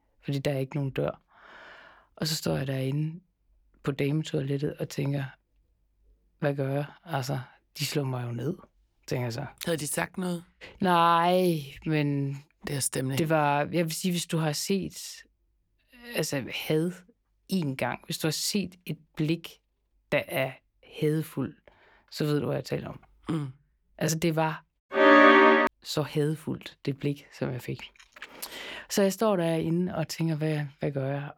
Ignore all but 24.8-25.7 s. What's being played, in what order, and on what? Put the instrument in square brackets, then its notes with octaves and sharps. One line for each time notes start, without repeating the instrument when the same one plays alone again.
[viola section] A#3 D4 D#4 G4 C#5